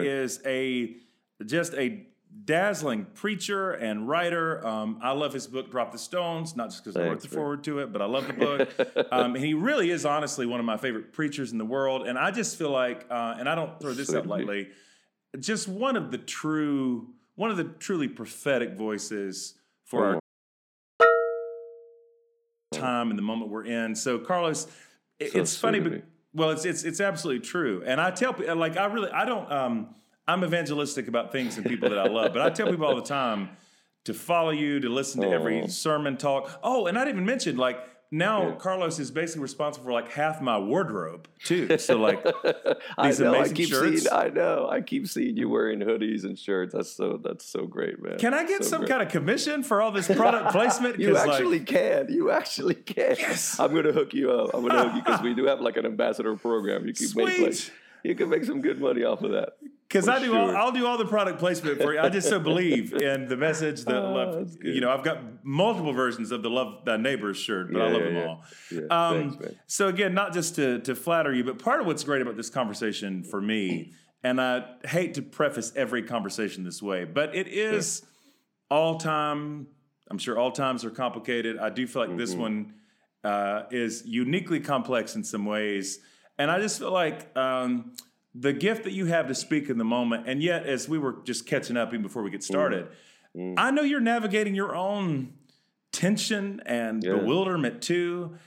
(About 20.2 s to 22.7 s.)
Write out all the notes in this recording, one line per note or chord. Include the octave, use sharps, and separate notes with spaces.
A#4 E5 E6 F6 A#6